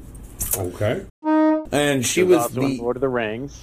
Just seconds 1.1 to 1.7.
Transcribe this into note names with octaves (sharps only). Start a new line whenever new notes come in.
D#4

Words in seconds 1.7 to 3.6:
And she He was the Lord of the Rings.